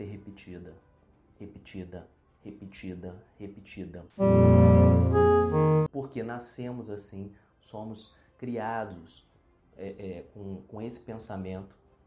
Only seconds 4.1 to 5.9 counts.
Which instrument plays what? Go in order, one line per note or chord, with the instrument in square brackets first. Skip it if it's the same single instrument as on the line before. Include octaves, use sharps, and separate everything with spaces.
[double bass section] F2 A#2 [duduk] G3
[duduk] G#4
D#3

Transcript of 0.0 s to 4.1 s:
repetida repetida, repetida, repetida.